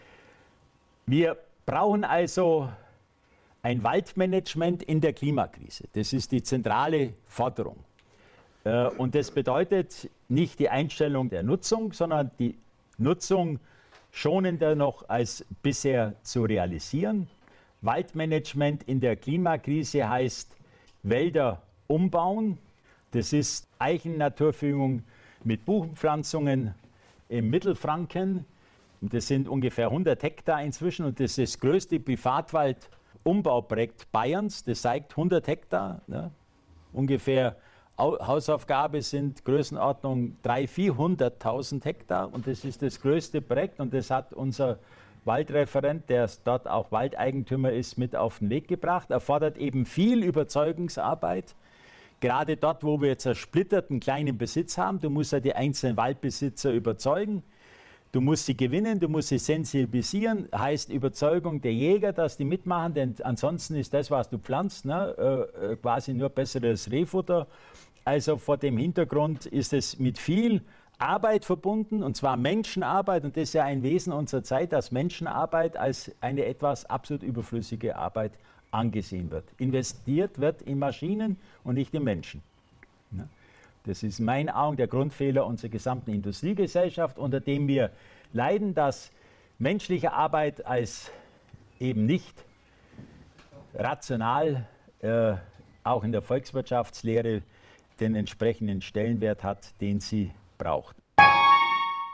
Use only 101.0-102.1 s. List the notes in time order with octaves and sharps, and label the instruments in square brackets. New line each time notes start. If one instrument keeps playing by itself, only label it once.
[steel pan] G#5 [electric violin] A#5 C#6